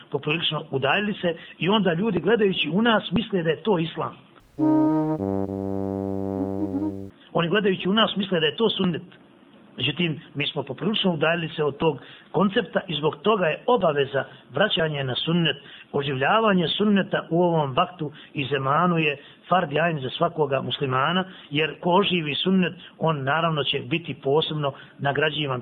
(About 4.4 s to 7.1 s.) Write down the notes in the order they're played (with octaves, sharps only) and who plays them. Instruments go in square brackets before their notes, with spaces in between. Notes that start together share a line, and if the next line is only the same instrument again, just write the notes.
[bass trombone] C#3 [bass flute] D#4
[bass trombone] D#3
G2
G2
[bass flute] C#4
D#4
C#4
D#4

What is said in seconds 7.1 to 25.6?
Oni gledajući u nas misle da je to sunnet. Međutim, mi smo poprilično udaljili se od tog koncepta i zbog toga je obaveza vraćanje na sunnet, oživljavanje sunneta u ovom vaktu i zemanu je fard ajn za svakoga muslimana, jer ko oživi sunnet, on naravno će biti posebno nagrađivan.